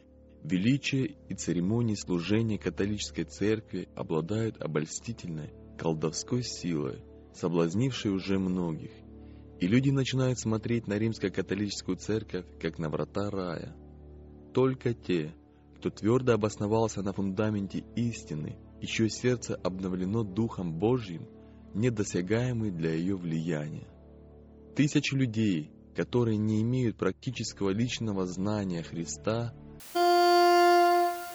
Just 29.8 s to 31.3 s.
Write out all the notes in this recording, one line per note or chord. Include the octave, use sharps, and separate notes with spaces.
F4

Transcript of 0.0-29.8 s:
Величие и церемонии служения католической церкви обладают обольстительной, колдовской силой, соблазнившей уже многих. И люди начинают смотреть на римско-католическую церковь, как на врата рая. Только те, кто твердо обосновался на фундаменте истины, еще сердце обновлено Духом Божьим, недосягаемый для ее влияния. Тысячи людей, которые не имеют практического личного знания Христа,